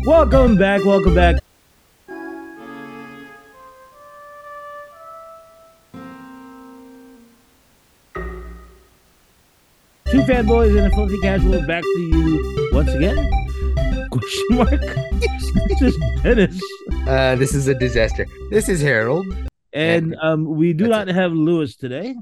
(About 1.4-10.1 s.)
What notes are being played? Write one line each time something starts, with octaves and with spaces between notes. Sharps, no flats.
C#4 E4 F#4 G#5
C#3 A#3 C#4 G#4 A4
C5
D5
D5
E5
A#3 C4
A#1 F#4 G4 D#6 A#6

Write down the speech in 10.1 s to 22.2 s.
Two fanboys and a filthy casual back to you once again. Question mark. this is Dennis. Uh, this is a disaster. This is Harold. And um, we do That's not have Lewis today.